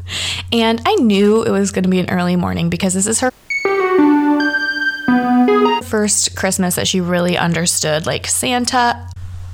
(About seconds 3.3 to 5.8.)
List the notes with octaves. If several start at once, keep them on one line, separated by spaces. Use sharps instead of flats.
C#7
G4
F#4
D4
G6
G6
B3
G#4
A#5